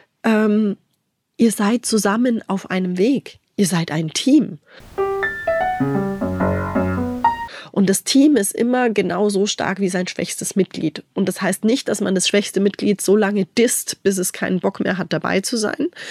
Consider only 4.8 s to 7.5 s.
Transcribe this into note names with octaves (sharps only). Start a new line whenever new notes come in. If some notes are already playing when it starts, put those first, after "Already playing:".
G4
A6
E5
F#5
C#3
G3
F#2
F#1
F#2
B3
A#5